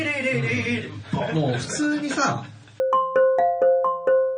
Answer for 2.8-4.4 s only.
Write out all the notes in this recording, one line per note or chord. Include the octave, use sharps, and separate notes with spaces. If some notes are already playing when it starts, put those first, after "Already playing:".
Already playing: C5
C6
C5
F5
C5
C6
C5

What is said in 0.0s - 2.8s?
のもう普通にさ、